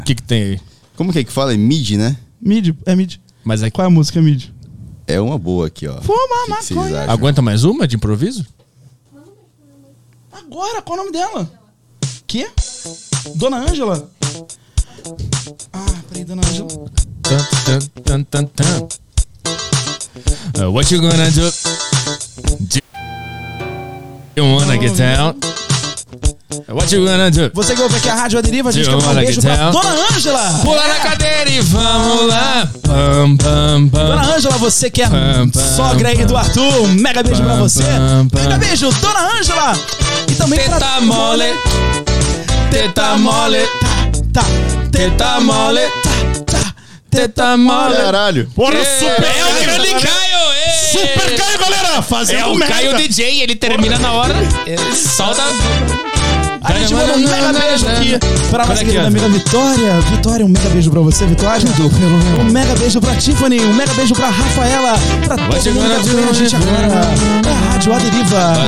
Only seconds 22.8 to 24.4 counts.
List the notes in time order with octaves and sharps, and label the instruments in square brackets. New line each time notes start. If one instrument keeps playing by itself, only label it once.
[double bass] E2 A#2 [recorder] G5
[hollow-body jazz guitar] C#3 F#4 D5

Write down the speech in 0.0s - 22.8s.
O que que tem aí? Como que é que fala? É mid, né? Mid, é mid. Mas é... Qual é a música mid? É uma boa aqui, ó. Fuma maconha. Aguenta mais uma de improviso? Agora, qual é o nome dela? Que? Dona Ângela? Ah, peraí, Dona tan. Uh, what you gonna do? Do